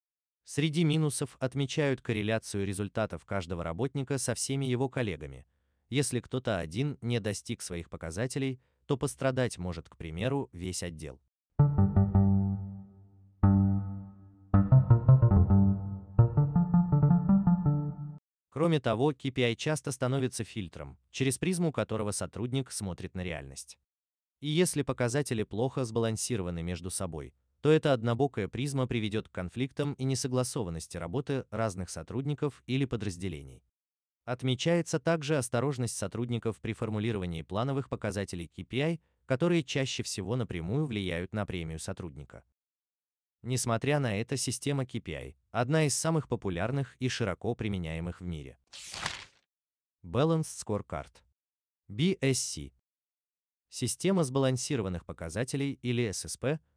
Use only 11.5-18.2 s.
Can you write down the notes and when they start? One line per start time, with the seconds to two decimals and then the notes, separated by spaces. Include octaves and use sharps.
11.59 D3
11.78 G2
11.96 G2
12.15 G2
13.43 G2
14.54 G2
14.72 C3
14.90 A#2
15.08 C3
15.22 A#2
15.31 G2
15.36 F2
15.50 G2
16.19 A#2
16.37 D3
16.56 F3
16.74 F3
16.92 D3
17.03 D3
17.10 F3
17.29 G3
17.47 F3
17.66 D3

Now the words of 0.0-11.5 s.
Среди минусов отмечают корреляцию результатов каждого работника со всеми его коллегами. Если кто-то один не достиг своих показателей, то пострадать может, к примеру, весь отдел.